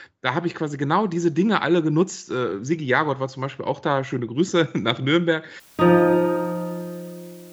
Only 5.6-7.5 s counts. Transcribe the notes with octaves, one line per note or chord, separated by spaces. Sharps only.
F3 D#4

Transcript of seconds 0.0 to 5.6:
da habe ich quasi genau diese Dinge alle genutzt. Äh, Sigi Jagodt war zum Beispiel auch da. Schöne Grüße nach Nürnberg,